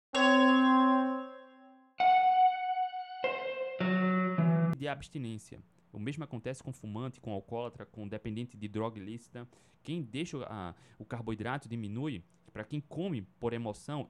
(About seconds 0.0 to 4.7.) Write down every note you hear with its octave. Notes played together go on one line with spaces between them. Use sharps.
C4 C#5
F#5
C5
F#3
E3